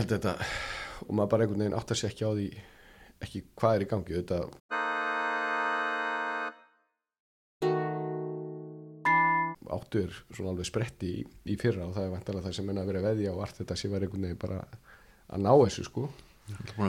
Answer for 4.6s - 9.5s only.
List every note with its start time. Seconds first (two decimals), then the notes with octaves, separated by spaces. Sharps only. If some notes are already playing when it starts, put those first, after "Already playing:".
4.71 A#3 D#4 A4 C5 D#6 F#6
7.62 D#3 A3 F#4
9.05 E3 D4 B5 A6 C7